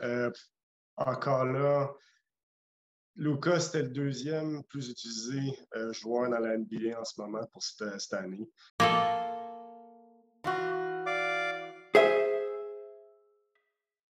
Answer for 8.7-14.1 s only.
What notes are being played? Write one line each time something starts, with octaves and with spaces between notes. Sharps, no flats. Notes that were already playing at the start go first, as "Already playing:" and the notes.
A#3 F4 A4
E3 F4 F#4
D5 F5 D6
G#4 C5 E5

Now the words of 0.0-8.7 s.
Euh, encore là, Luca, c'était le deuxième plus utilisé euh, joueur dans la NBA en ce moment pour cette, année.